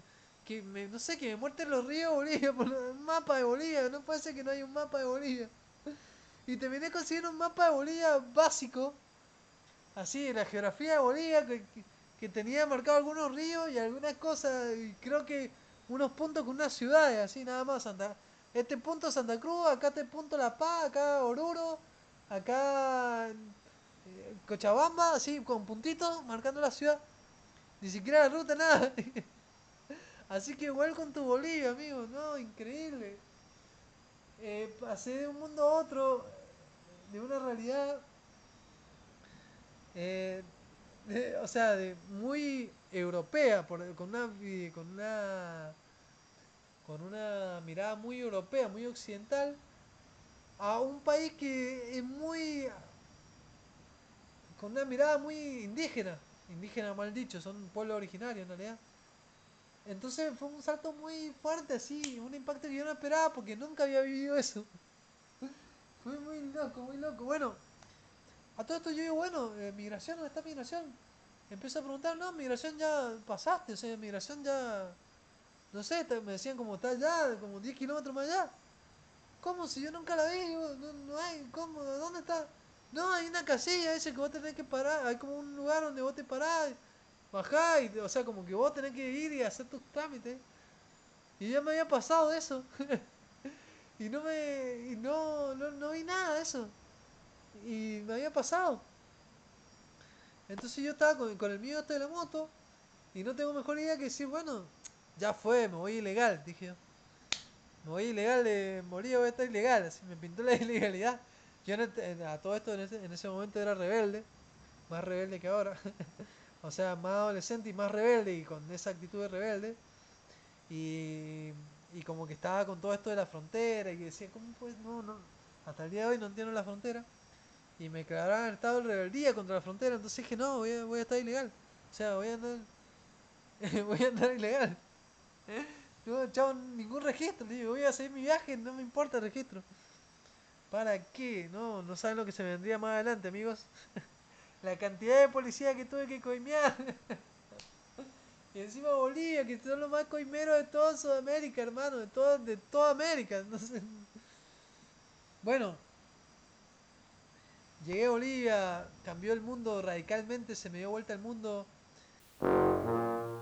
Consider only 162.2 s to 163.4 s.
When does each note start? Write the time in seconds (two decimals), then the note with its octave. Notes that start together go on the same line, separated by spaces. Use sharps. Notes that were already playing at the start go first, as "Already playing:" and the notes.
162.40 F#1
162.83 A#2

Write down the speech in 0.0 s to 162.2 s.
que me, no sé, que me muerten los ríos de Bolivia por un mapa de Bolivia, no puede ser que no haya un mapa de Bolivia. Y terminé consiguiendo un mapa de Bolivia básico, así, la geografía de Bolivia, que, que, tenía marcado algunos ríos y algunas cosas, y creo que unos puntos con unas ciudades, así nada más, Santa, este punto Santa Cruz, acá este punto La Paz, acá Oruro, acá eh, Cochabamba, así con puntitos marcando la ciudad, ni siquiera la ruta, nada. Así que igual con tu Bolivia, amigo, no, increíble. Eh, pasé de un mundo a otro, de una realidad, eh, o sea, de muy europea, con una, con una, con una mirada muy europea, muy occidental, a un país que es muy, con una mirada muy indígena, indígena mal dicho, son pueblos originarios en realidad entonces fue un salto muy fuerte, así, un impacto que yo no esperaba porque nunca había vivido eso. fue muy loco, muy loco. Bueno, a todo esto yo digo, bueno, eh, migración, ¿dónde está migración? Empiezo a preguntar, no, migración ya pasaste, o sea, migración ya, no sé, me decían como está allá, como 10 kilómetros más allá. ¿Cómo? Si yo nunca la vi, no, no hay, ¿cómo? ¿Dónde está? No, hay una casilla ese que vos tenés que parar, hay como un lugar donde vos te parás Bajá, y, o sea, como que vos tenés que ir y hacer tus trámites. Y ya me había pasado eso. y no me. Y no, no, vi nada de eso. Y me había pasado. Entonces yo estaba con, con el mío este de la moto. Y no tengo mejor idea que decir, bueno, ya fue, me voy ilegal, dije yo. Me voy ilegal, de morir voy a estar ilegal. Así me pintó la ilegalidad. Yo a todo esto en ese, en ese momento era rebelde. Más rebelde que ahora. O sea, más adolescente y más rebelde y con esa actitud de rebelde. Y, y como que estaba con todo esto de la frontera y decía, ¿cómo pues? No, no. Hasta el día de hoy no entiendo la frontera. y me declararon estado de rebeldía contra la frontera. Entonces dije, no, voy a, voy a estar ilegal. O sea, voy a andar, voy a andar ilegal. No he echado ningún registro. Digo, voy a hacer mi viaje, no me importa el registro. ¿Para qué? No, no saben lo que se vendría más adelante, amigos. La cantidad de policía que tuve que coimear. Y encima Bolivia, que son los más coimeros de toda Sudamérica, hermano, de, todo, de toda América. Sé. Bueno, llegué a Bolivia, cambió el mundo radicalmente, se me dio vuelta el mundo.